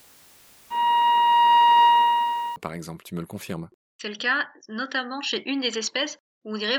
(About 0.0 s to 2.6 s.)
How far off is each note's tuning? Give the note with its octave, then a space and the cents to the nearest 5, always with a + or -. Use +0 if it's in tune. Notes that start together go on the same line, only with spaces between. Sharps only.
A#5 +30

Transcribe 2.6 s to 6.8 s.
par exemple. Tu me le confirmes C'est le cas notamment chez une des espèces où on dirait